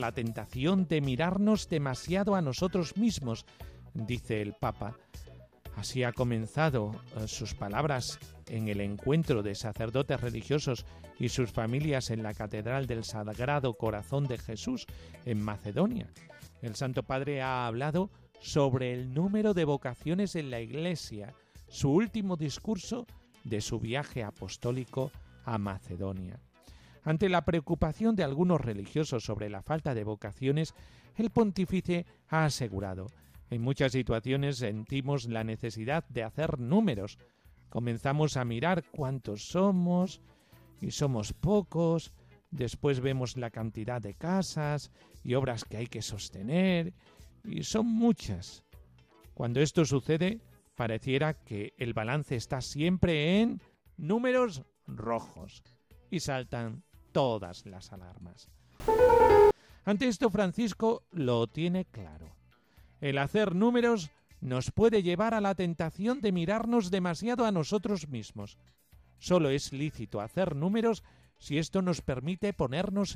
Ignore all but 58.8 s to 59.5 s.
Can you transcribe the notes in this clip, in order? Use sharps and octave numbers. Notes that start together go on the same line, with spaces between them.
A4
B4
A#4
A4
G#4